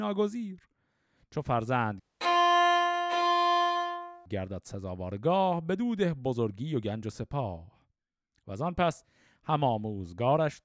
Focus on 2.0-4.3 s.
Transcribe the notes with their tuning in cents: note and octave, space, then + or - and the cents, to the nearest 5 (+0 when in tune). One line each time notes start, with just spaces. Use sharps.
F4 +0
F4 -5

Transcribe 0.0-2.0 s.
ناگزیر چو فرزند